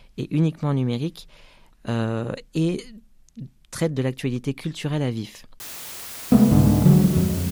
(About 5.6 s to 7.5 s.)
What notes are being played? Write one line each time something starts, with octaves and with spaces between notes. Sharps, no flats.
C3 G#3 A3 B3
C2 G#2 D3
D3 F3 F#3 G#3
F2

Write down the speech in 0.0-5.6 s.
est uniquement numérique et traite de l'actualité culturelle à vif.